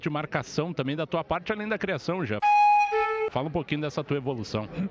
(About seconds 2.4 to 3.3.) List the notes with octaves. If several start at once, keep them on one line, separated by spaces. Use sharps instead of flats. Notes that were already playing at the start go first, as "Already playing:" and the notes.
G#5
A4